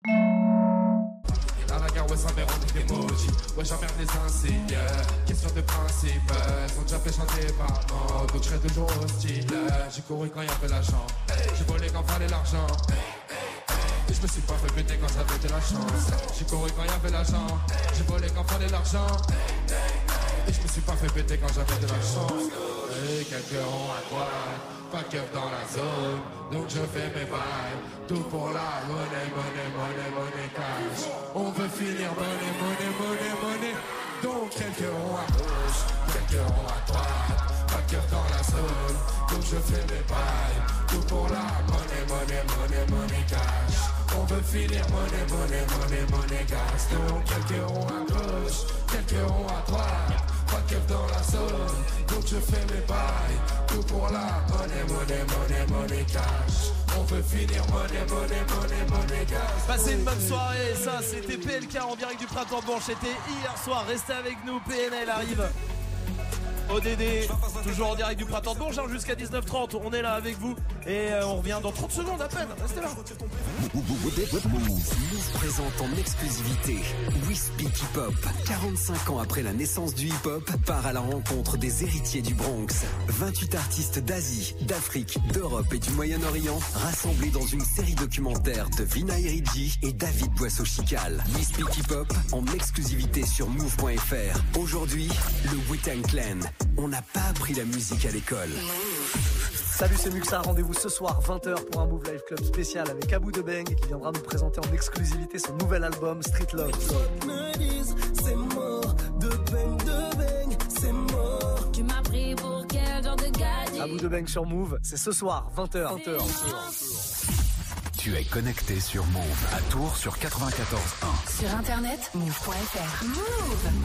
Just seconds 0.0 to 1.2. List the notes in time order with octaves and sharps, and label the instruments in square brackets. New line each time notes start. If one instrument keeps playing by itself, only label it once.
[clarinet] F#3 [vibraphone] A3 E5